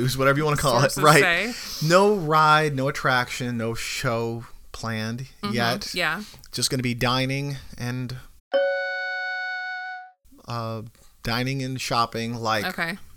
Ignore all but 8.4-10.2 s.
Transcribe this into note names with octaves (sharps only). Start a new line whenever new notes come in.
C#5 F#5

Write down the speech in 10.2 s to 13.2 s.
uh, dining and shopping like Okay.